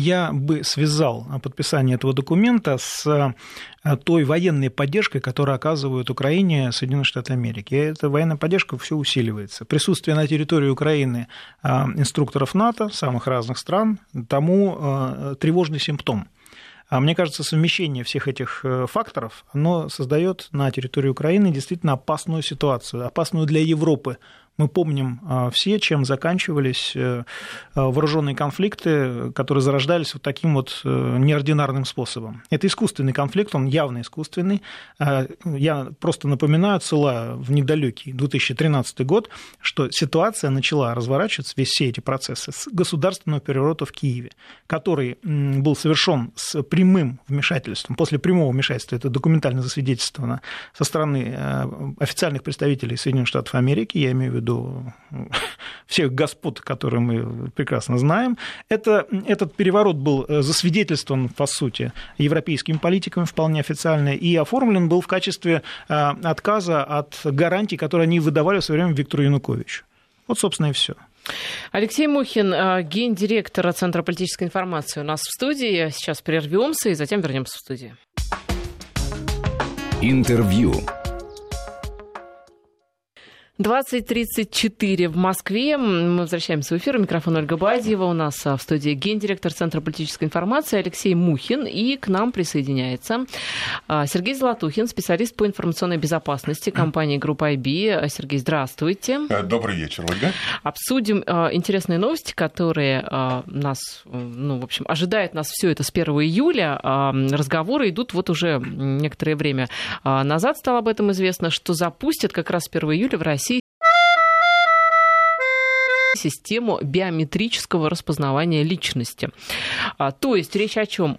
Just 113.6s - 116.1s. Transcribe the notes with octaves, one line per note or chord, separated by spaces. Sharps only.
E5
F5
E5
F5
E5
E5
C5
C5